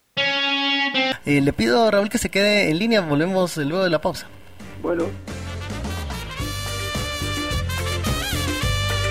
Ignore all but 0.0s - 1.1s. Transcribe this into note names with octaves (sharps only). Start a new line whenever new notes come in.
C#4
C4